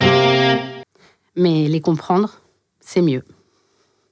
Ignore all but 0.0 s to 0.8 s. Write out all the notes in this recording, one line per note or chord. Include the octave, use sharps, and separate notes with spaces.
C3 A#3 C4 G4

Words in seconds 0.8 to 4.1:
Mais les comprendre, c'est mieux.